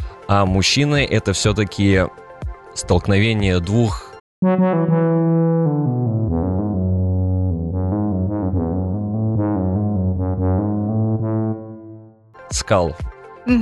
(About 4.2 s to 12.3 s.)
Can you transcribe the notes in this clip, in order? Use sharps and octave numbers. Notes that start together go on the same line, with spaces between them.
F#3
F#3
E3
E3
D3
B2
A2
E2
F#2
G#2
F#2
E2
F#2
G#2
F#2
G#2
F#2
F#2
E2
F#2
G#2
A2
G#2
F#2
G#2
F#2
F#2
F#2
G#2
A2
A2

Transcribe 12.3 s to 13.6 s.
скал Мгм.